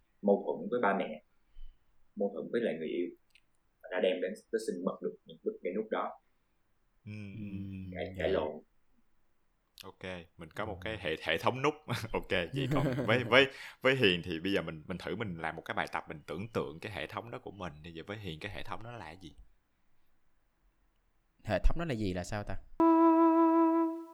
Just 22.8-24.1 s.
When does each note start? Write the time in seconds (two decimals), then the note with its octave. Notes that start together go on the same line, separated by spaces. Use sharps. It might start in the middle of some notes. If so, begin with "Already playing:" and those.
Already playing: E4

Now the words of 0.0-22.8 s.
mâu thuẫn với ba mẹ mâu thuẫn với lại người yêu đã đem đến Dustin bật được những bức cái nút đó ừ, cãi, dạ. lộn ok mình có một cái hệ hệ thống nút. Ok vậy còn với với với hiền thì bây giờ mình mình thử mình làm một cái bài tập mình tưởng tượng cái hệ thống đó của mình thì giờ với hiền cái hệ thống đó là cái gì? Hệ thống đó là gì là sao ta?